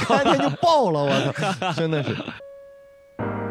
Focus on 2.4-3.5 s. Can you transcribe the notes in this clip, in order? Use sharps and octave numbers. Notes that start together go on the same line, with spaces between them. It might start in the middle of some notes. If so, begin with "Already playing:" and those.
Already playing: C#5
G#1 G#2 G3 A#3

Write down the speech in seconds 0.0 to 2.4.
三天就爆了，我操，真的是。